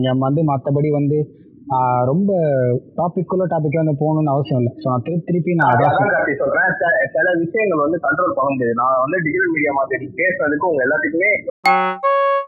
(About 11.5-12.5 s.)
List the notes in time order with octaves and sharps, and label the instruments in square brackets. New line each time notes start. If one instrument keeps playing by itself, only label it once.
[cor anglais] F#3 [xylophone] G5
[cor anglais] C#5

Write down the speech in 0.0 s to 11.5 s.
நீங்க வந்து மத்தபடி வந்து ரொம்ப டாபிக்குள்ள டாபிக்கே வந்து போகணும்னு அவசியம் இல்லை. ஸோ நான் திருப்பி திருப்பி நான் அதான் சொல்றேன். சில- விஷயங்கள் வந்து கண்ட்ரோல் பண்ண முடியாது. நான் வந்து டிஜிட்டல் மீடியா மார்க்கெட்டிங் பேசுறதுக்கு உங்க எல்லாத்துக்குமே